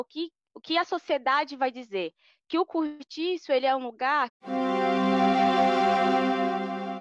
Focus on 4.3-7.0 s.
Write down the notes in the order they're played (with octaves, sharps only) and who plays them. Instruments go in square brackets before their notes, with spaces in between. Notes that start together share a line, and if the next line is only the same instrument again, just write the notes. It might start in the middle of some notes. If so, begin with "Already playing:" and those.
[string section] G3 C4 F#4 G4 F5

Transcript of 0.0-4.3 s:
que o que a sociedade vai dizer? Que o cortiço ele é um lugar